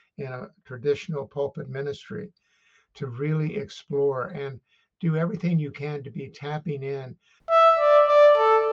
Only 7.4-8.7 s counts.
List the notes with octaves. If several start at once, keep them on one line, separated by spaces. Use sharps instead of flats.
E5
D5
D5
A4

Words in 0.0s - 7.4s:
in a traditional pulpit ministry to really explore and do everything you can to be tapping in